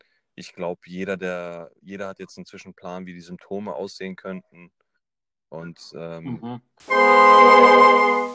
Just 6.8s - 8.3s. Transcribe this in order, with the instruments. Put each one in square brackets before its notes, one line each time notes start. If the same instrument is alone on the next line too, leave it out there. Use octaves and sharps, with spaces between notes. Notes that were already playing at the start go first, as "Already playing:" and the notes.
[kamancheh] G#3 B3 [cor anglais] C5 [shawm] C6